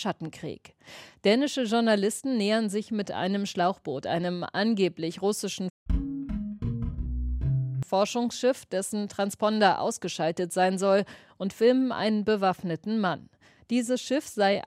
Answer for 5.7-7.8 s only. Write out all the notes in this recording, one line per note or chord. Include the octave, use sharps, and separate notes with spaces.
D#3 C#4
G#3
A#2
E2
B1
C3 D4